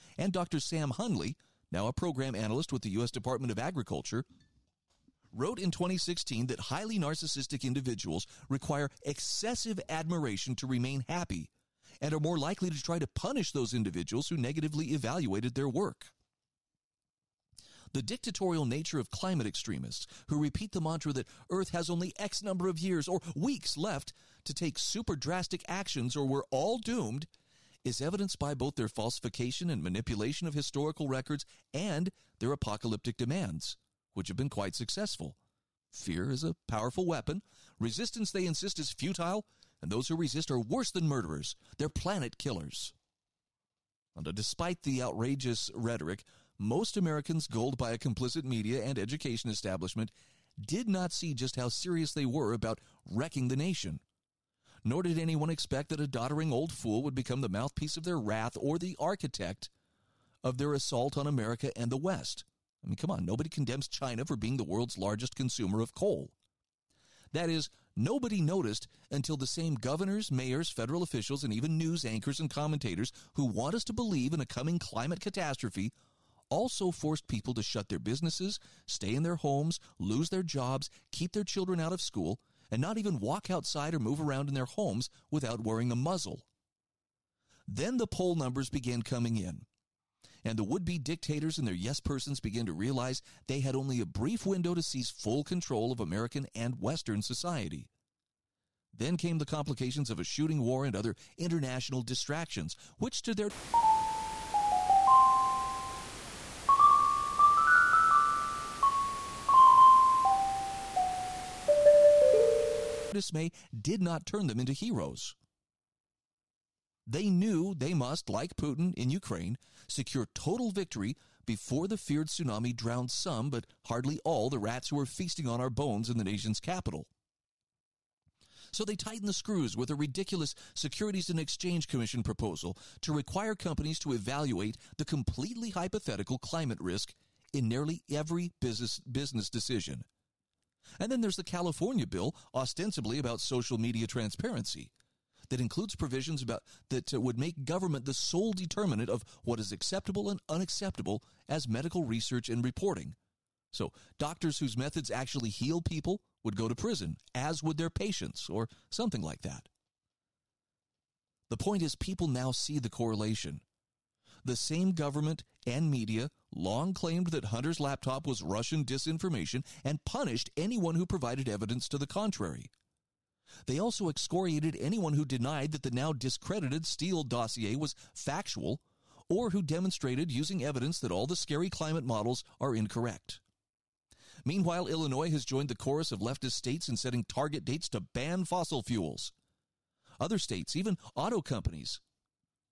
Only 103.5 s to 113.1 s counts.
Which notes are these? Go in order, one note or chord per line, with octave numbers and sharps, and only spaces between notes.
A#5
A5
G#5
F#5
G5
C6
C#6
D6
C#6
D6
E6
F#6
F6
E6
D6
C#6
C#6
C6
B5
C6
G5
F#5
D5
D5
D5
C5
A4
A#4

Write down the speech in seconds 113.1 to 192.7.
dismay did not turn them into heroes. They knew they must, like Putin in Ukraine, secure total victory before the feared tsunami drowned some, but hardly all, the rats who were feasting on our bones in the nation's capital. So they tightened the screws with a ridiculous Securities and Exchange Commission proposal to require companies to evaluate the completely hypothetical climate risk in nearly every business, business decision. And then there's the California bill, ostensibly about social media transparency that includes provisions about that would make government the sole determinant of what is acceptable and unacceptable as medical research and reporting. So, doctors whose methods actually heal people would go to prison, as would their patients, or something like that. The point is, people now see the correlation. The same government and media long claimed that Hunter's laptop was Russian disinformation and punished anyone who provided evidence to the contrary. They also excoriated anyone who denied that the now discredited Steele dossier was factual or who demonstrated using evidence that all the scary climate models are incorrect. Meanwhile, Illinois has joined the chorus of leftist states in setting target dates to ban fossil fuels. Other states, even auto companies,